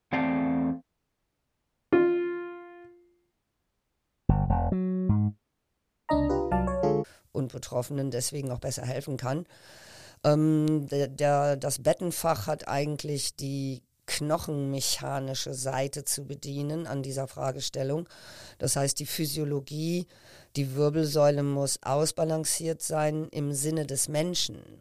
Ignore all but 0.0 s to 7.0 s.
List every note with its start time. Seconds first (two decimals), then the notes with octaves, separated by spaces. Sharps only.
0.13 E2 A3 C4 D5 F5 A5
1.93 F4
4.29 G1
4.49 E1
4.72 F#3
5.09 G#2
6.09 C#2 C3 D4 D#5 A#5
6.29 F4 G4 B4
6.51 C2 F#3 D5 F5 A5
6.67 C#5
6.83 D3 G#3 F4 G#4 A4